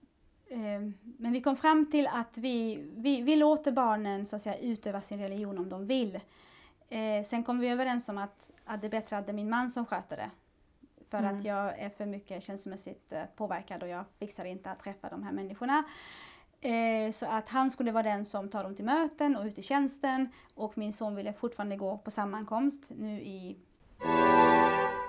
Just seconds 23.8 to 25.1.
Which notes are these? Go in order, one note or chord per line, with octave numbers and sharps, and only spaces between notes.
E2 G4 B4 C#5 A5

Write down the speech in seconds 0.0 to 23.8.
eh, men vi kom fram till att vi, vi, vi låter barnen så att säga, utöva sin religion om de vill. Eh, sen kom vi överens om att, att det är bättre att det är min man som sköter det. För Mm. att jag är för mycket känslomässigt eh, påverkad och jag fixar inte att träffa de här människorna. Eh, så att han skulle vara den som tar dem till möten och ut i tjänsten och min son ville fortfarande gå på sammankomst nu i,